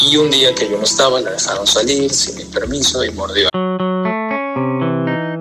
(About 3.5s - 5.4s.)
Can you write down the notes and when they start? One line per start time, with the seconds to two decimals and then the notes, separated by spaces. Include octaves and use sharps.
3.54 F#3
3.80 F#3
4.05 A3
4.31 C#4
4.56 C3
4.82 E3
5.07 D#4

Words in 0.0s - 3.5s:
Y un día que yo no estaba, la dejaron salir sin mi permiso y mordió